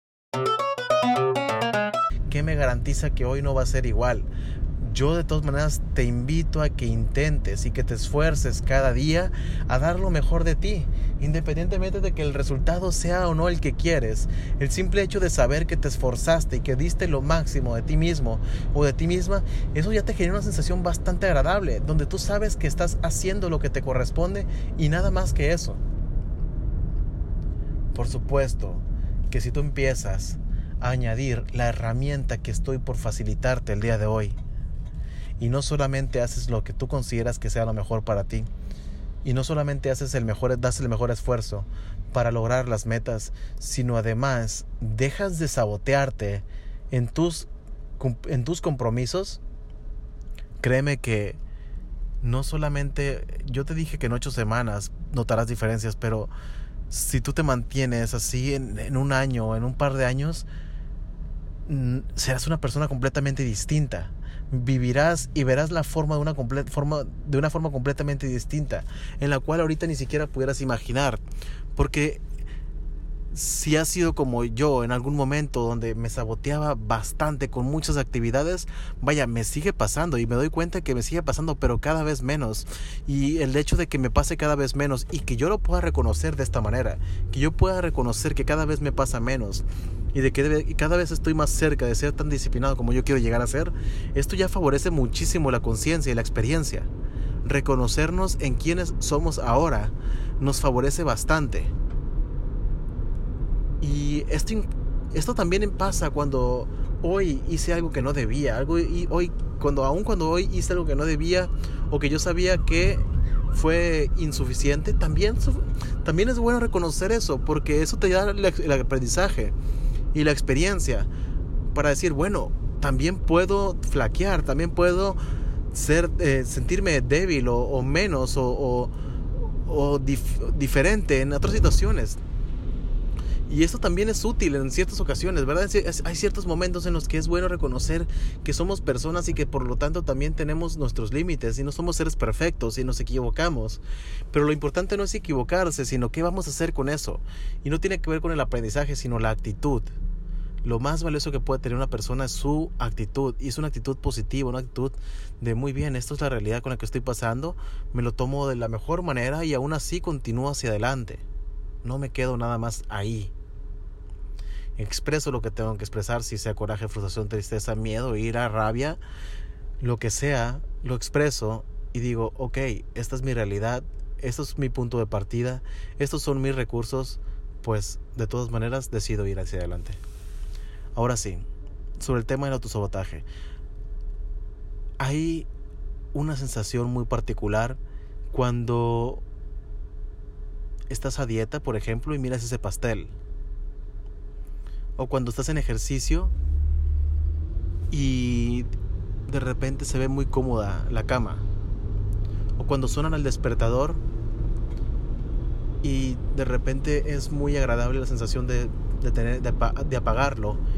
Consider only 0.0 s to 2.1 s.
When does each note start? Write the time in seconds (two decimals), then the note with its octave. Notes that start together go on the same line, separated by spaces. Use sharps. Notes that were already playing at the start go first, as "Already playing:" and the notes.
0.34 C3
0.46 A4
0.59 C#5
0.78 B4
0.90 D#5
1.02 B3
1.16 C3
1.36 C#4
1.49 A2
1.61 A#3
1.73 G#3
1.94 E5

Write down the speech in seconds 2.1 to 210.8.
¿qué me garantiza que hoy no va a ser igual? Yo de todas maneras te invito a que intentes y que te esfuerces cada día a dar lo mejor de ti, independientemente de que el resultado sea o no el que quieres. El simple hecho de saber que te esforzaste y que diste lo máximo de ti mismo o de ti misma, eso ya te genera una sensación bastante agradable, donde tú sabes que estás haciendo lo que te corresponde y nada más que eso. Por supuesto que si tú empiezas a añadir la herramienta que estoy por facilitarte el día de hoy, y no solamente haces lo que tú consideras que sea lo mejor para ti, y no solamente haces el mejor, das el mejor esfuerzo para lograr las metas, sino además dejas de sabotearte en tus, en tus compromisos, créeme que no solamente, yo te dije que en ocho semanas notarás diferencias, pero si tú te mantienes así en, en un año o en un par de años, serás una persona completamente distinta. Vivirás y verás la forma de una, forma, de una forma completamente distinta, en la cual ahorita ni siquiera pudieras imaginar. Porque si ha sido como yo en algún momento donde me saboteaba bastante con muchas actividades, vaya, me sigue pasando y me doy cuenta que me sigue pasando, pero cada vez menos. Y el hecho de que me pase cada vez menos y que yo lo pueda reconocer de esta manera, que yo pueda reconocer que cada vez me pasa menos y de que cada vez estoy más cerca de ser tan disciplinado como yo quiero llegar a ser, esto ya favorece muchísimo la conciencia y la experiencia. Reconocernos en quienes somos ahora nos favorece bastante y esto, esto también pasa cuando hoy hice algo que no debía, algo y hoy cuando aun cuando hoy hice algo que no debía o que yo sabía que fue insuficiente, también también es bueno reconocer eso porque eso te da el, aprendizaje y la experiencia para decir, bueno, también puedo flaquear, también puedo ser eh, sentirme débil o, menos o, o, diferente en otras situaciones. Y esto también es útil en ciertas ocasiones, ¿verdad? Hay ciertos momentos en los que es bueno reconocer que somos personas y que por lo tanto también tenemos nuestros límites y no somos seres perfectos y nos equivocamos. Pero lo importante no es equivocarse, sino qué vamos a hacer con eso. Y no tiene que ver con el aprendizaje, sino la actitud. Lo más valioso que puede tener una persona es su actitud. Y es una actitud positiva, una actitud de muy bien, esto es la realidad con la que estoy pasando. Me lo tomo de la mejor manera y aún así continúo hacia adelante. No me quedo nada más ahí. Expreso lo que tengo que expresar, si sea coraje, frustración, tristeza, miedo, ira, rabia, lo que sea, lo expreso y digo, ok, esta es mi realidad, esto es mi punto de partida, estos son mis recursos, pues de todas maneras decido ir hacia adelante. Ahora sí, sobre el tema del autosabotaje. Hay una sensación muy particular cuando estás a dieta, por ejemplo, y miras ese pastel. O cuando estás en ejercicio y de repente se ve muy cómoda la cama. O cuando suenan al despertador y de repente es muy agradable la sensación de, tener, de, apagarlo